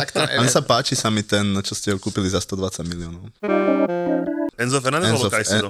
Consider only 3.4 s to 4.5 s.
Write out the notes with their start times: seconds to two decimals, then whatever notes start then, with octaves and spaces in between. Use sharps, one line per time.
3.43 G#3
3.48 G3 D#4 F4
3.67 C#4 D#4
3.88 F3
4.06 C#4 D#4
4.26 D4 E4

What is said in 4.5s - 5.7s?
Enzo Fernández Enzo, alebo Caicedo?